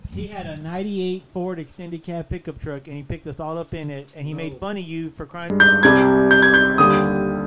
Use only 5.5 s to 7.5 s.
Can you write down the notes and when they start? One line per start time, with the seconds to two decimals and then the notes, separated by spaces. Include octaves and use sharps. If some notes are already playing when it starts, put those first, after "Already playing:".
Already playing: G2 G#3
5.60 G6
5.83 C2 C3 G3 G#6
6.31 G6
6.42 G#6
6.54 G6
6.78 D#2 D3 G3 D#6